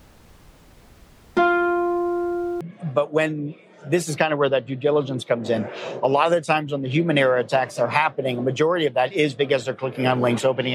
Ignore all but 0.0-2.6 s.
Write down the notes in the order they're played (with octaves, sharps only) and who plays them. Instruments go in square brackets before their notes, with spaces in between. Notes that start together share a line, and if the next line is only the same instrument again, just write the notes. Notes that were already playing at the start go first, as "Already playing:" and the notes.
[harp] F4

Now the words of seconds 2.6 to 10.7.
but when this is kind of where that due diligence comes in. A lot of the times when the human error attacks are happening, a majority of that is because they're clicking on links, opening